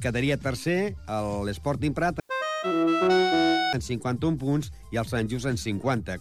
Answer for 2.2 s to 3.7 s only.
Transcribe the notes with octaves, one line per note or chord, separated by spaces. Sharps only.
C5
D#5
F#3 E5
E3
E5
F#3
F#5
E3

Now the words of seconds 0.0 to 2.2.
quedaria tercer l'Sporting Prat